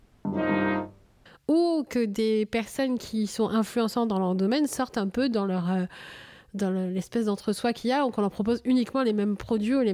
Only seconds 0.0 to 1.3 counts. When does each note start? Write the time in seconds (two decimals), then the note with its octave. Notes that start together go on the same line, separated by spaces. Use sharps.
0.25 G2
0.32 C2 F#2 C3 F3 A#3 D#4
0.49 G2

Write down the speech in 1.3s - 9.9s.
ou que des personnes qui sont influençantes dans leur domaine sortent un peu dans leur dans l'espèce d'entre-soi qu'il y a, qu'on leur propose uniquement les mêmes produits ou les